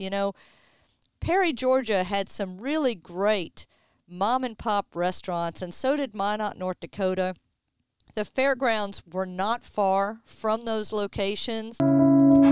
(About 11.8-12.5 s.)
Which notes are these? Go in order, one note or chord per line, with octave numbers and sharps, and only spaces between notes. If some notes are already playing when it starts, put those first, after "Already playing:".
Already playing: C#3 C#4 E4
E4
E4